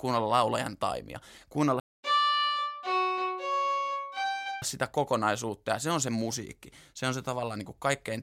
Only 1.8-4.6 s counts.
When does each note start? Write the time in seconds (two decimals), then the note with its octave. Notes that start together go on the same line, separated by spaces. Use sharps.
2.05 D5
2.84 F#4
3.39 C#5
4.13 G5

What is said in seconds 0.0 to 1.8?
kuunnella laulajan taimia, kuunnella